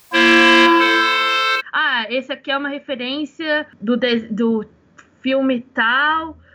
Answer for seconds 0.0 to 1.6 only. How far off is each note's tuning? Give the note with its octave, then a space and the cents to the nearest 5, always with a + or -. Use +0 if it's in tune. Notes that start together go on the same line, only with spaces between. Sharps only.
A#3 +15 E4 +35 C5 +25
A4 +10 C5 +0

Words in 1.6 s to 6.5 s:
Ah, esse aqui é uma referência do, do filme tal,